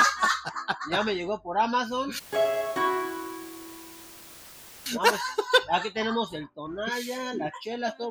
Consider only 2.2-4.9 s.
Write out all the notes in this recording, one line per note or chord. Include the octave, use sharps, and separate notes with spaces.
G#4 C#5 D5 E5
E4 F#4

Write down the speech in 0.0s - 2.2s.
Ya me llegó por Amazon.